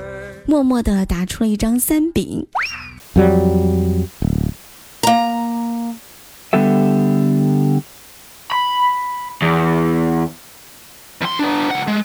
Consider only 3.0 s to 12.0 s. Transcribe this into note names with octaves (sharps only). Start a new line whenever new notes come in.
F2 F#3 G3
D1
A#3 A#5
D3 G3 B3 G4 A4 E5
B5
E2
E2 C6
B3 D4
C#2 F#5
G#3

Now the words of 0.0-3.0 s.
默默地打出了一张三饼。